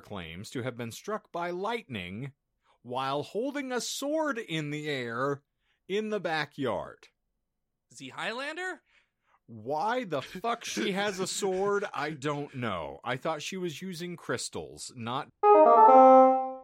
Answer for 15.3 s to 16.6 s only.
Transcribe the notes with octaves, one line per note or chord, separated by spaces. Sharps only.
G#4
D#4
A#3
A4
C4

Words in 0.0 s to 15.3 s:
claims to have been struck by lightning while holding a sword in the air in the backyard. Is he Highlander? Why the fuck she has a sword, I don't know. I thought she was using crystals, not